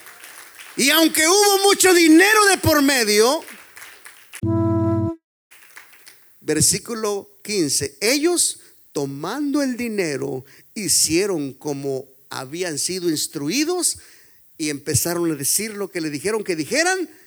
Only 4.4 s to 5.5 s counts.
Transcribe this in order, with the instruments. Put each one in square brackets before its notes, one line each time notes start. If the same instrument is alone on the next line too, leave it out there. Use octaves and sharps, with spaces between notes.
[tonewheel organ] G2 A#2 [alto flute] E4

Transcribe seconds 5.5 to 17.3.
Versículo 15. Ellos tomando el dinero hicieron como habían sido instruidos y empezaron a decir lo que le dijeron que dijeran.